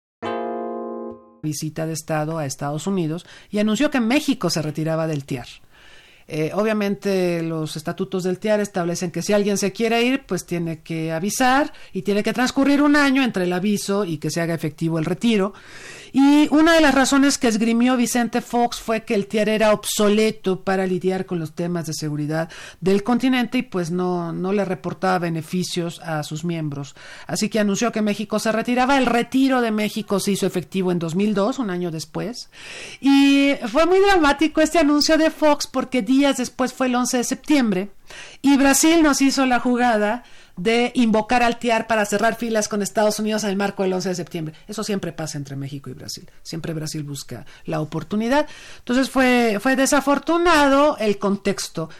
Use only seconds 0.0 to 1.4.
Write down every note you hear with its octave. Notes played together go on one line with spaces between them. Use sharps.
A#3 E4 F4 G#4 C5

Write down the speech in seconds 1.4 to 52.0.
visita de Estado a Estados Unidos y anunció que México se retiraba del TIAR. Eh, obviamente los estatutos del TIAR establecen que si alguien se quiere ir, pues tiene que avisar y tiene que transcurrir un año entre el aviso y que se haga efectivo el retiro. Y una de las razones que esgrimió Vicente Fox fue que el TIAR era obsoleto para lidiar con los temas de seguridad del continente y pues no, no le reportaba beneficios a sus miembros. Así que anunció que México se retiraba. El retiro de México se hizo efectivo en 2002, un año después. Y fue muy dramático este anuncio de Fox porque días después fue el 11 de septiembre y Brasil nos hizo la jugada de invocar al TIAR para cerrar filas con Estados Unidos en el marco del 11 de septiembre. Eso siempre pasa entre México y Brasil. Siempre Brasil busca la oportunidad. Entonces fue, fue desafortunado el contexto,